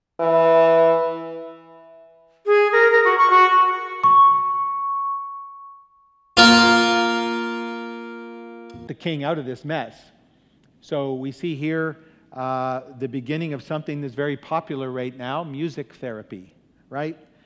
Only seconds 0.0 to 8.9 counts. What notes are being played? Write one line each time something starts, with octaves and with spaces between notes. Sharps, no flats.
E3
G#4
A#4
A#4
F#4
C#6
F#4
C#6
A#3 F4